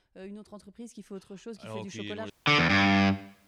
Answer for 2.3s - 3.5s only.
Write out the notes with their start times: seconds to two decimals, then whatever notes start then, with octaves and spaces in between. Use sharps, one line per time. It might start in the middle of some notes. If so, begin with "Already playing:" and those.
2.47 D3
2.58 E2
2.70 G2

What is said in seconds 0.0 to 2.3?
euh, une autre entreprise qui fait autre chose, qui Alors, fait du chocolat non, le